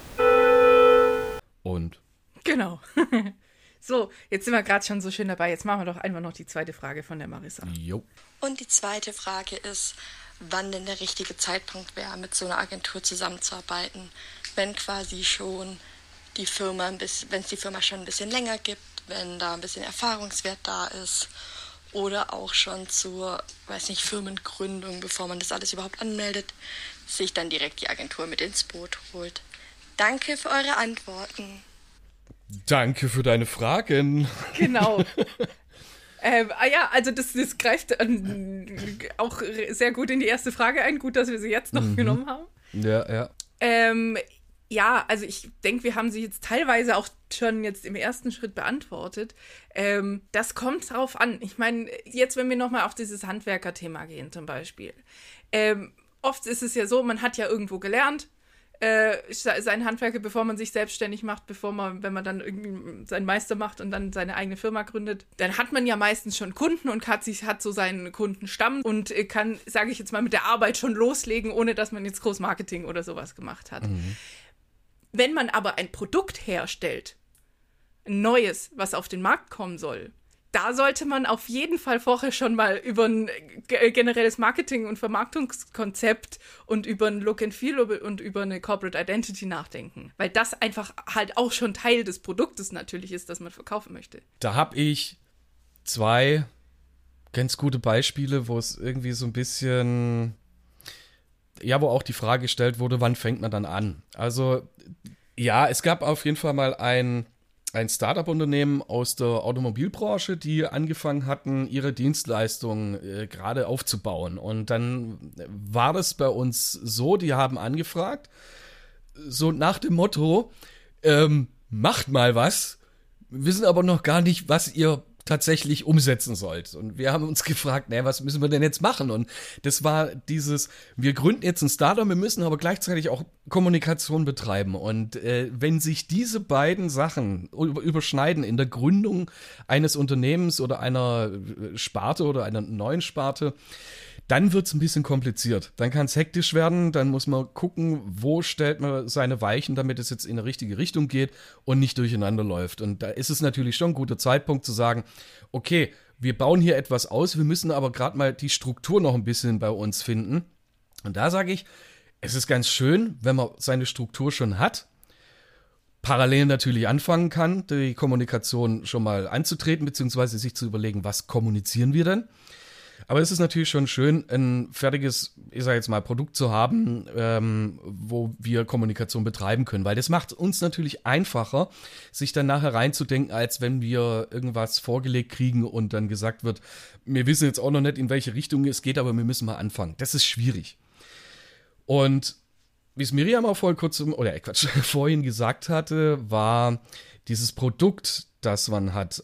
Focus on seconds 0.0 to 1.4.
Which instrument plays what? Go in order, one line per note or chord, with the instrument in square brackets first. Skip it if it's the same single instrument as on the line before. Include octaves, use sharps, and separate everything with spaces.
[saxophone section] C4 A4 B4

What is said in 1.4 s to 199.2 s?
und. Genau. so, jetzt sind wir gerade schon so schön dabei. Jetzt machen wir doch einfach noch die zweite Frage von der Marissa. Jo. Und die zweite Frage ist, wann denn der richtige Zeitpunkt wäre, mit so einer Agentur zusammenzuarbeiten, wenn quasi schon die Firma ein bisschen, wenn es die Firma schon ein bisschen länger gibt, wenn da ein bisschen Erfahrungswert da ist oder auch schon zur, weiß nicht, Firmengründung, bevor man das alles überhaupt anmeldet, sich dann direkt die Agentur mit ins Boot holt. Danke für eure Antworten. Danke für deine Fragen. Genau. ähm, ah ja, also das, das greift ähm, auch sehr gut in die erste Frage ein. Gut, dass wir sie jetzt noch mhm. genommen haben. Ja, ja. Ähm, ja, also ich denke, wir haben sie jetzt teilweise auch schon jetzt im ersten Schritt beantwortet. Ähm, das kommt drauf an. Ich meine, jetzt, wenn wir nochmal auf dieses Handwerkerthema gehen zum Beispiel. Ähm, oft ist es ja so, man hat ja irgendwo gelernt, äh, sein Handwerker, bevor man sich selbstständig macht, bevor man, wenn man dann irgendwie seinen Meister macht und dann seine eigene Firma gründet, dann hat man ja meistens schon Kunden und hat sich hat so seinen Kundenstamm und äh, kann, sage ich jetzt mal, mit der Arbeit schon loslegen, ohne dass man jetzt Großmarketing oder sowas gemacht hat. Mhm. Wenn man aber ein Produkt herstellt, ein neues, was auf den Markt kommen soll, da sollte man auf jeden Fall vorher schon mal über ein generelles Marketing- und Vermarktungskonzept und über ein Look and Feel und über eine Corporate Identity nachdenken. Weil das einfach halt auch schon Teil des Produktes natürlich ist, das man verkaufen möchte. Da habe ich zwei ganz gute Beispiele, wo es irgendwie so ein bisschen ja, wo auch die Frage gestellt wurde, wann fängt man dann an? Also, ja, es gab auf jeden Fall mal ein, ein Startup-Unternehmen aus der Automobilbranche, die angefangen hatten, ihre Dienstleistungen äh, gerade aufzubauen. Und dann war das bei uns so, die haben angefragt, so nach dem Motto, ähm, macht mal was, wissen aber noch gar nicht, was ihr tatsächlich umsetzen sollt. Und wir haben uns gefragt, naja, was müssen wir denn jetzt machen? Und das war dieses, wir gründen jetzt ein Startup, wir müssen aber gleichzeitig auch Kommunikation betreiben. Und äh, wenn sich diese beiden Sachen überschneiden in der Gründung eines Unternehmens oder einer Sparte oder einer neuen Sparte, dann wird es ein bisschen kompliziert. Dann kann es hektisch werden, dann muss man gucken, wo stellt man seine Weichen, damit es jetzt in eine richtige Richtung geht und nicht durcheinander läuft. Und da ist es natürlich schon ein guter Zeitpunkt zu sagen, okay, wir bauen hier etwas aus, wir müssen aber gerade mal die Struktur noch ein bisschen bei uns finden. Und da sage ich, es ist ganz schön, wenn man seine Struktur schon hat, parallel natürlich anfangen kann, die Kommunikation schon mal anzutreten, beziehungsweise sich zu überlegen, was kommunizieren wir denn? Aber es ist natürlich schon schön, ein fertiges, ich sage jetzt mal, Produkt zu haben, ähm, wo wir Kommunikation betreiben können, weil das macht uns natürlich einfacher, sich dann nachher reinzudenken, als wenn wir irgendwas vorgelegt kriegen und dann gesagt wird, wir wissen jetzt auch noch nicht, in welche Richtung es geht, aber wir müssen mal anfangen. Das ist schwierig. Und wie es Miriam auch vor kurzem, oder äh, Quatsch, vorhin gesagt hatte, war dieses Produkt, das man hat.